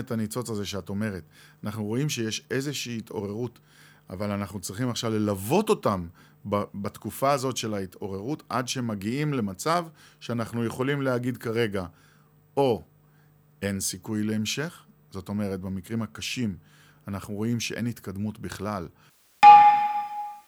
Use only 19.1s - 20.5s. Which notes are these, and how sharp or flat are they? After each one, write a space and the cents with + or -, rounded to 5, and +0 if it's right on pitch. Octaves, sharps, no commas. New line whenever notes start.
G#5 -5